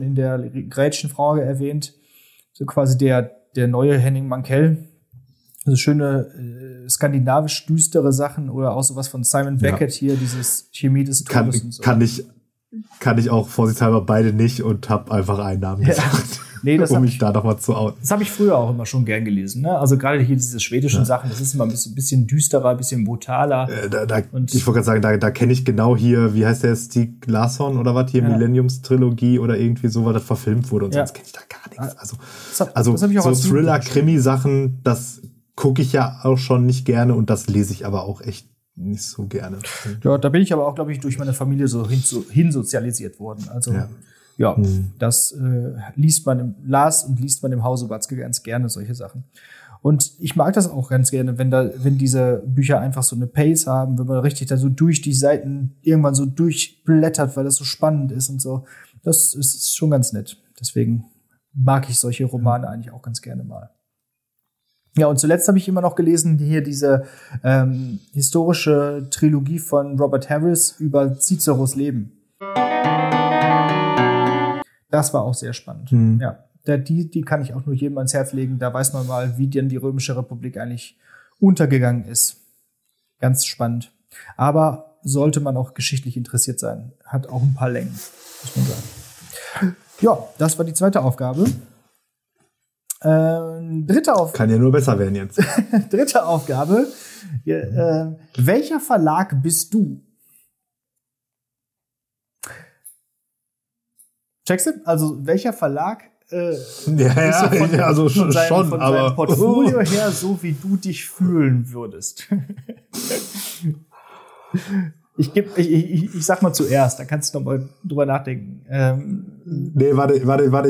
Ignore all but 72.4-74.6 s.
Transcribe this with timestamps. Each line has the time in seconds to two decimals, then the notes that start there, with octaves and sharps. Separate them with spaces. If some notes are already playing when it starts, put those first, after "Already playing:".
Already playing: G3
72.55 B3 D4
72.70 D#4
72.84 D#3 D4
72.98 C4
73.12 B3 D4
73.31 D#4
73.41 D#3
73.49 D4
73.69 F#3
73.97 B2
74.26 C#4